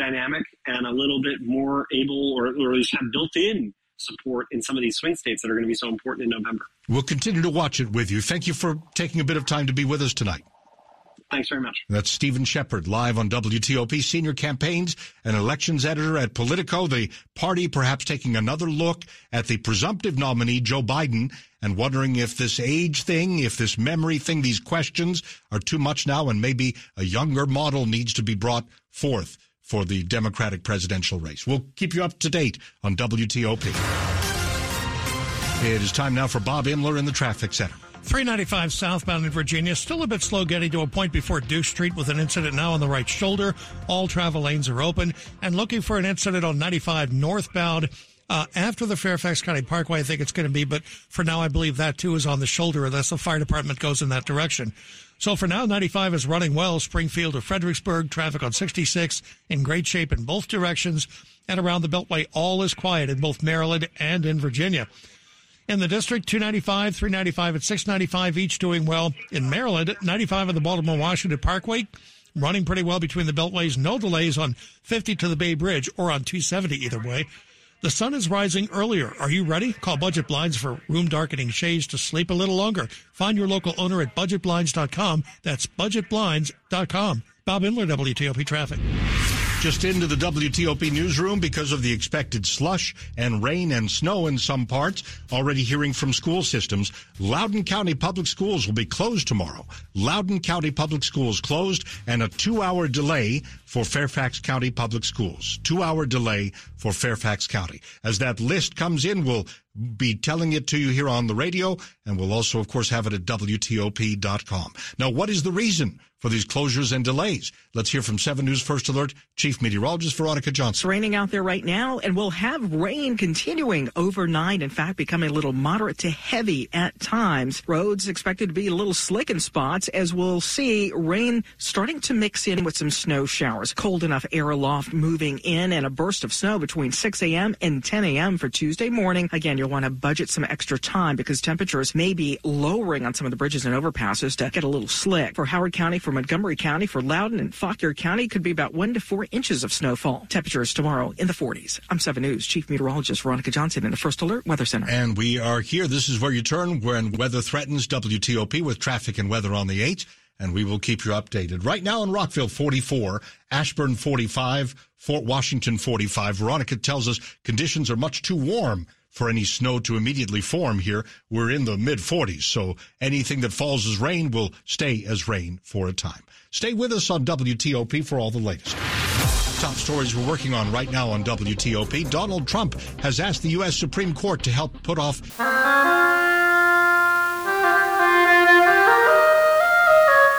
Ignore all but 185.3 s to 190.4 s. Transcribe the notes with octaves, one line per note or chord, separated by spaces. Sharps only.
A#3
C4
C#4
F4
G4
F4
G4
F4
F4
F4
F4
G4
A#4
D#5
D#5
F5
D#5
C#5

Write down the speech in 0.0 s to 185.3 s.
dynamic and a little bit more able or, or at least have built in support in some of these swing states that are going to be so important in November. We'll continue to watch it with you. Thank you for taking a bit of time to be with us tonight. Thanks very much. That's Stephen Shepard, live on WTOP, senior campaigns and elections editor at Politico. The party perhaps taking another look at the presumptive nominee, Joe Biden, and wondering if this age thing, if this memory thing, these questions are too much now, and maybe a younger model needs to be brought forth for the Democratic presidential race. We'll keep you up to date on WTOP. It is time now for Bob Imler in the traffic center. 395 southbound in Virginia, still a bit slow getting to a point before Duke Street with an incident now on the right shoulder. All travel lanes are open and looking for an incident on 95 northbound. Uh, after the Fairfax County Parkway, I think it's going to be, but for now, I believe that too is on the shoulder unless the fire department goes in that direction. So for now, 95 is running well. Springfield to Fredericksburg, traffic on 66 in great shape in both directions. And around the Beltway, all is quiet in both Maryland and in Virginia. In the district, 295, 395, and 695 each doing well. In Maryland, 95 on the Baltimore Washington Parkway, running pretty well between the beltways. No delays on 50 to the Bay Bridge or on 270 either way. The sun is rising earlier. Are you ready? Call Budget Blinds for room darkening shades to sleep a little longer. Find your local owner at budgetblinds.com. That's budgetblinds.com. Bob Imler, WTOP Traffic. Just into the WTOP newsroom because of the expected slush and rain and snow in some parts. Already hearing from school systems. Loudoun County Public Schools will be closed tomorrow. Loudoun County Public Schools closed and a two hour delay for Fairfax County Public Schools. Two hour delay for Fairfax County. As that list comes in, we'll be telling it to you here on the radio and we'll also, of course, have it at WTOP.com. Now, what is the reason for these closures and delays. Let's hear from 7 News First Alert Chief Meteorologist Veronica Johnson. It's raining out there right now, and we'll have rain continuing overnight. In fact, becoming a little moderate to heavy at times. Roads expected to be a little slick in spots as we'll see rain starting to mix in with some snow showers. Cold enough air aloft moving in and a burst of snow between 6 a.m. and 10 a.m. for Tuesday morning. Again, you'll want to budget some extra time because temperatures may be lowering on some of the bridges and overpasses to get a little slick. For Howard County, for Montgomery County, for Loudoun and Fauquier County, could be about one to four inches of snowfall. Temperatures tomorrow in the 40s. I'm 7 News Chief Meteorologist Veronica Johnson in the First Alert Weather Center. And we are here. This is where you turn when weather threatens WTOP with traffic and weather on the 8 and we will keep you updated. Right now in Rockville, 44, Ashburn, 45, Fort Washington, 45. Veronica tells us conditions are much too warm for any snow to immediately form here. We're in the mid 40s, so anything that falls as rain will stay as rain for a time. Stay with us on WTOP for all the latest. Top stories we're working on right now on WTOP. Donald Trump has asked the U.S. Supreme Court to help put off